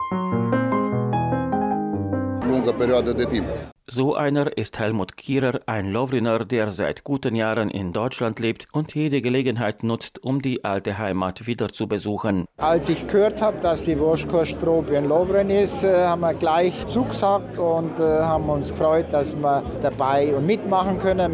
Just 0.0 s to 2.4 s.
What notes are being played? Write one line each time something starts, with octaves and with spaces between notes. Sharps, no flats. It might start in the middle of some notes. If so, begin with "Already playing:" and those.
Already playing: C6
F#3
A#2
C4
G#3 C6
B2
E2 G#5
C4
G#3 G5
G#5
D#3 G5
G2
C4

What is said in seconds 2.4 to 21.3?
So einer ist Helmut Kierer, ein Lovriner, der seit guten Jahren in Deutschland lebt und jede Gelegenheit nutzt, um die alte Heimat wieder zu besuchen. Als ich gehört habe, dass die Wurstkostprobe in Lovren ist, äh, haben wir gleich zugesagt und äh, haben uns gefreut, dass wir dabei und mitmachen können.